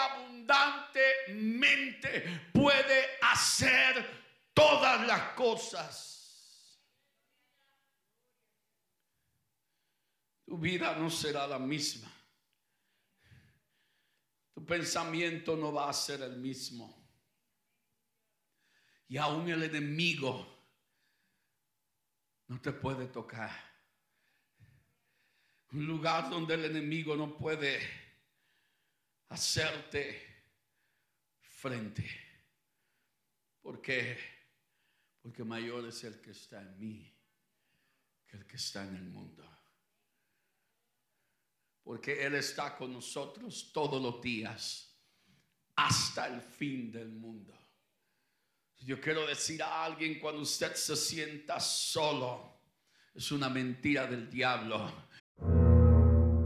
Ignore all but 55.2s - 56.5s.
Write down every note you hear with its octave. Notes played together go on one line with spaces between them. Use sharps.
E2 A#2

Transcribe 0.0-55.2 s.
abundantemente puede hacer todas las cosas. Tu vida no será la misma tu pensamiento no va a ser el mismo. Y aún el enemigo no te puede tocar. Un lugar donde el enemigo no puede hacerte frente. ¿Por qué? Porque mayor es el que está en mí que el que está en el mundo porque Él está con nosotros todos los días hasta el fin del mundo. Yo quiero decir a alguien cuando usted se sienta solo, es una mentira del diablo